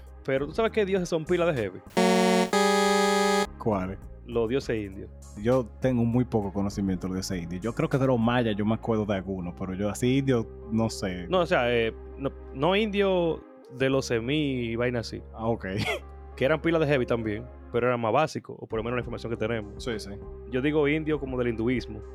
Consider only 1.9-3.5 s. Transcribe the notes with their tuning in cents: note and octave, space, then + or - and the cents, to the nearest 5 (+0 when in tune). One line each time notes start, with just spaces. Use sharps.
F#3 +0 A#3 -40
G3 +0 G#4 +0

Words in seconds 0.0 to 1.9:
Pero tú sabes que dioses son pila de heavy.